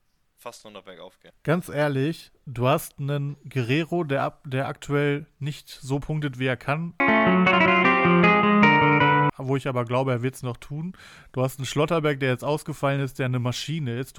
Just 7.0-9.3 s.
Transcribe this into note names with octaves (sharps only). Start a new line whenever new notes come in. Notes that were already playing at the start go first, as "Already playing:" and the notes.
Already playing: C#4 F4
A3
F#3
F#3 F#4
F4
E4
F#3 F4
C4 G4
F3
G#3 G#4
G#3
D3 A#4
D3
D3 B4